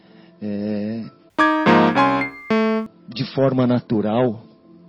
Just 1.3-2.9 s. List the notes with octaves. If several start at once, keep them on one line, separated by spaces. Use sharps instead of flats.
D#4 D6 G#6
G#2 F3 A#3 D#4
C2 C#4 G#5 C6
C7
A3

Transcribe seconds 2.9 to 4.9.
de forma natural,